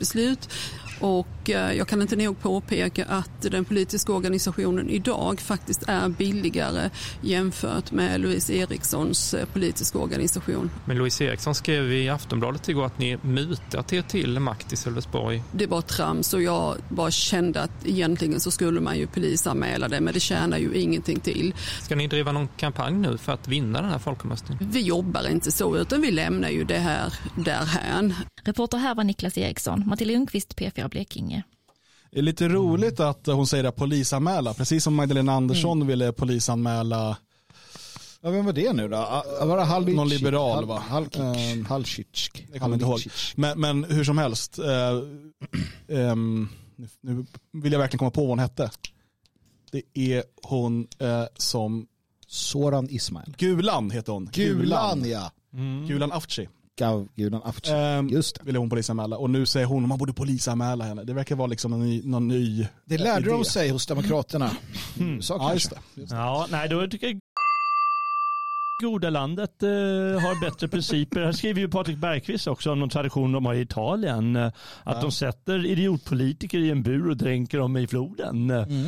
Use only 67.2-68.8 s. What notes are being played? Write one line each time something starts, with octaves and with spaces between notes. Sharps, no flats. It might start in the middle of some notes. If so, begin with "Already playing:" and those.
D6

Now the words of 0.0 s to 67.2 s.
beslut. Och eh, jag kan inte nog påpeka att den politiska organisationen idag faktiskt är billigare jämfört med Louise Erikssons eh, politiska organisation. Men Louise Eriksson skrev i Aftonbladet igår att ni mutat er till makt i Sölvesborg. Det var trams och jag bara kände att egentligen så skulle man ju polisanmäla det men det tjänar ju ingenting till. Ska ni driva någon kampanj nu för att vinna den här folkomröstningen? Vi jobbar inte så utan vi lämnar ju det här därhän. Reporter här var Niklas Eriksson, Matilda Lundqvist, P4 Blekinge. Det är lite roligt att hon säger att polisanmäla, precis som Magdalena Andersson ville polisanmäla Ja, vem var det nu då? Ah, Var det Halicic? Någon liberal, Hal- va? Halkic. Ehm, Halcic. Jag kommer inte ihåg. Men, men hur som helst, eh, ehm, nu- vill jag verkligen komma på vad hon hette. Det är hon eh, som, Soran Ismail. Gulan heter hon. Gulan ja. Gulan Avci. Gav Gulan Avci. Ehm, Just det. ville hon polisanmäla och nu säger hon att man borde polisanmäla henne. Det verkar vara liksom en ny, någon ny Det lärde idé. de sig hos Demokraterna. Så Ja, kanske. just det. Just det. Ja, nej, då tycker jag